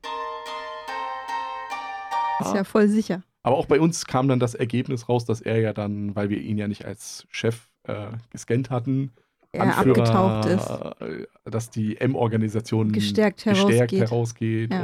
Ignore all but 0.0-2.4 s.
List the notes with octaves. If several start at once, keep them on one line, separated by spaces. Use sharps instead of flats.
A#4 D#5 A5 C6
A#4 D#5 A5 C6
A4 C5 G5 A#5
A4 C5 G5 A#5
D5 G5 A#5 D6
D5 G5 A#5 D6